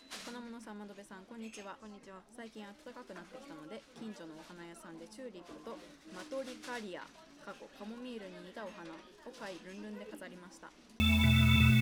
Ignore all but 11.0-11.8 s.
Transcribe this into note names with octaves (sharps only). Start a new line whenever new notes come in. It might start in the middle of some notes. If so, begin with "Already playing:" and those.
Already playing: E2 A3
B2
B2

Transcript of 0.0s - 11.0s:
粉物さんまどべさんこんにちは。こんにちは。最近暖かくなってきたので近所のお花屋さんでチューリップとマトリカリア過去カモミールに似たお花を買いルンルンで飾りました